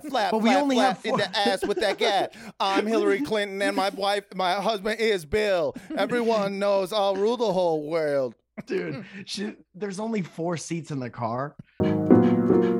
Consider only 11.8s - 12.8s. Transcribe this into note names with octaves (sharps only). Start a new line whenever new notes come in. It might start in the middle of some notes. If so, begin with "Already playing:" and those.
Already playing: G#2 D#3 F#3
A#2 F#3 B3 F4
F#3 A#3 F4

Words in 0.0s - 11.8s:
flat, But we flat, only flat have in four- the ass with that cat. I'm Hillary Clinton, and my wife, my husband is Bill. Everyone knows I'll rule the whole world. Dude, she, there's only four seats in the car.